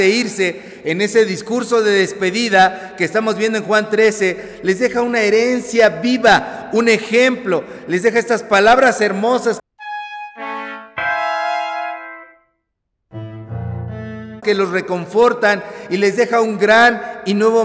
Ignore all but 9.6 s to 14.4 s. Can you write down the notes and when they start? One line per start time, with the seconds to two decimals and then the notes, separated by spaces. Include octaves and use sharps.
9.81 G#5
10.37 A3 C#4
10.98 E4 C5 E5 F5 G#5
13.11 A2 E4
13.46 F2 A#2
13.89 A3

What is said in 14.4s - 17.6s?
que los reconfortan y les deja un gran y nuevo